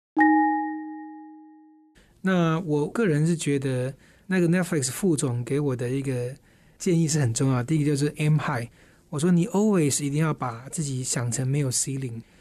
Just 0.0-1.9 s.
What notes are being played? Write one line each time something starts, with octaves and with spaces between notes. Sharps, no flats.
D#4 G#5 A#6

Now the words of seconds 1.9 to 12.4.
那我个人是觉得，那个 Netflix 副总给我的一个 建议是很重要。第一个就是 aim high，我说你 always 一定要把自己想成没有 ceiling。